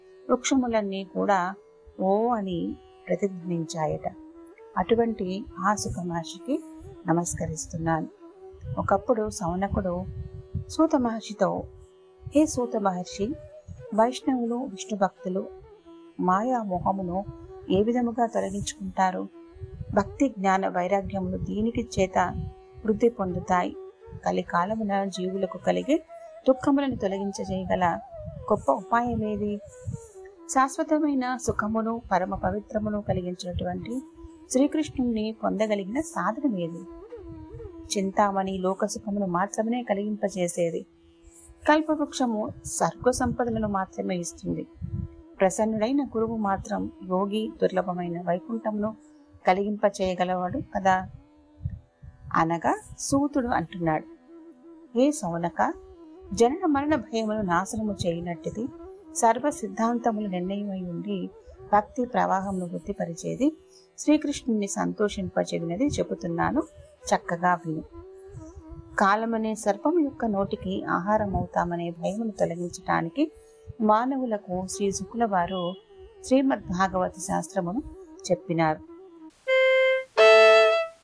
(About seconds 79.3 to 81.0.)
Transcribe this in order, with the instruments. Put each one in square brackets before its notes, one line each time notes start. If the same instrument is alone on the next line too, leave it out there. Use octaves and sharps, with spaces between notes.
[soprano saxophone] C5
[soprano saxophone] A4 [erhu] E5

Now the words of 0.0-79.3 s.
వృక్షములన్నీ కూడా ఓ అని ప్రతిధ్వనించాయట. అటువంటి ఆ సుఖమహర్షికి నమస్కరిస్తున్నాను. ఒకప్పుడు సౌనకుడు సూత మహర్షితో హే సూత మహర్షి వైష్ణవులు విష్ణు భక్తులు మాయా మోహమును ఏ విధముగా తొలగించుకుంటారు? భక్తి జ్ఞాన వైరాగ్యములు దీనికి చేత వృద్ధి పొందుతాయి. కలికాలమున జీవులకు కలిగే దుఃఖములను తొలగించజేయగల గొప్ప ఉపాయం ఏది శాశ్వతమైన సుఖమును పరమ పవిత్రమును కలిగించినటువంటి శ్రీకృష్ణుణ్ణి పొందగలిగిన సాధనమేది చింతామణి లోక సుఖమును మాత్రమే కలిగింపజేసేది. కల్పవృక్షము సర్గ సంపదలను మాత్రమే ఇస్తుంది. ప్రసన్నుడైన గురువు మాత్రం యోగి దుర్లభమైన వైకుంఠమును కలిగింపచేయగలవాడు కదా? అనగా సూతుడు అంటున్నాడు. ఏ సౌనక జనన మరణ భయమును నాశనము చేయనట్టుది సర్వ సిద్ధాంతములు నిర్ణయమై ఉండి భక్తి ప్రవాహమును వృద్ధిపరిచేది. శ్రీకృష్ణుని సంతోషింపజగినది చెబుతున్నాను. చక్కగా విను. కాలమనే సర్పం యొక్క నోటికి ఆహారం అవుతామనే భయమును తొలగించటానికి మానవులకు శ్రీ శుకుల వారు శ్రీమద్ భాగవత శాస్త్రమును చెప్పినారు.